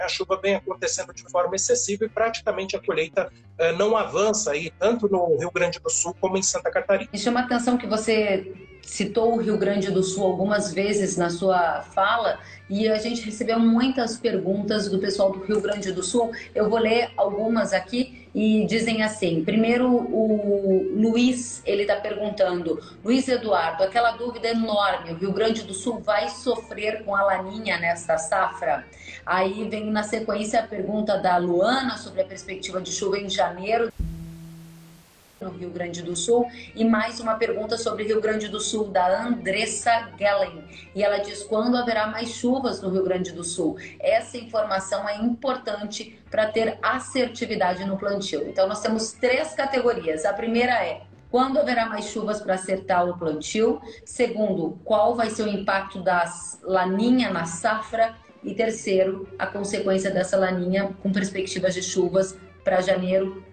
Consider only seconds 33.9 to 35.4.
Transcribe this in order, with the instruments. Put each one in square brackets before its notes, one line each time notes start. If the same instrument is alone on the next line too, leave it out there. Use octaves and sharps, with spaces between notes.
[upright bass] E3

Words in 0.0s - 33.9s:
A chuva vem acontecendo de forma excessiva e praticamente a colheita uh, não avança aí, tanto no Rio Grande do Sul como em Santa Catarina. Me chama a atenção que você citou o Rio Grande do Sul algumas vezes na sua fala e a gente recebeu muitas perguntas do pessoal do Rio Grande do Sul. Eu vou ler algumas aqui e dizem assim: primeiro, o Luiz ele está perguntando, Luiz Eduardo, aquela dúvida enorme: o Rio Grande do Sul vai sofrer com a laninha nesta safra? Aí vem na sequência a pergunta da Luana sobre a perspectiva de chuva em janeiro